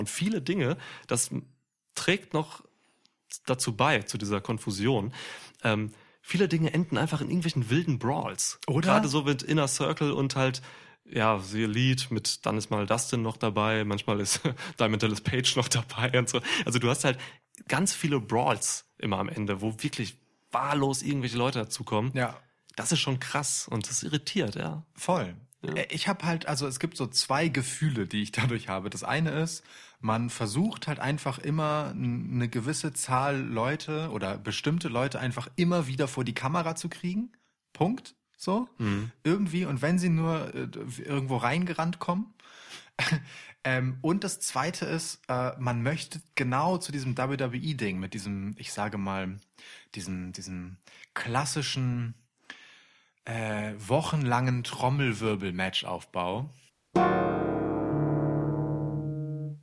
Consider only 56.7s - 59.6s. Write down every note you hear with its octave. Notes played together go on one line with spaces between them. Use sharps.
C#2 A2 D#3 F#3 F4 F#4
D3